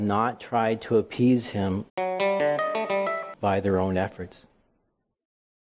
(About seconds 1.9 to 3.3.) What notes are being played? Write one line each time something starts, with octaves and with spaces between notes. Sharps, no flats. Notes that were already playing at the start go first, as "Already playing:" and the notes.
F#3
G3
D3
D#5
A3
G3
E5